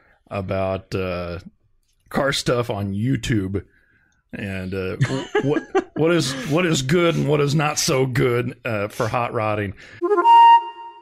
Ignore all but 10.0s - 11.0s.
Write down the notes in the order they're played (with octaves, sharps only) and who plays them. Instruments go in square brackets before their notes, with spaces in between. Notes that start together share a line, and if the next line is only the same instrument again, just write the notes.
[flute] F4
G#4
F4
A#5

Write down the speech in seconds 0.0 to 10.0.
about uh, car stuff on YouTube, and uh, what what is what is good and what is not so good uh, for hot rodding.